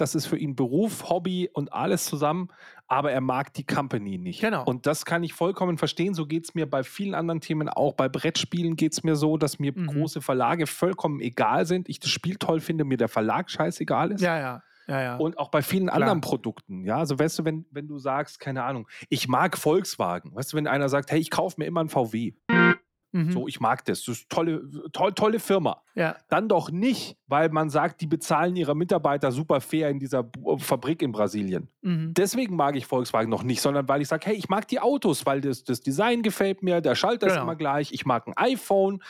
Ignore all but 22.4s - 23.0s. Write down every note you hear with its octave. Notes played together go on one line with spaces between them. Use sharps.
F3 A#3 F4 G4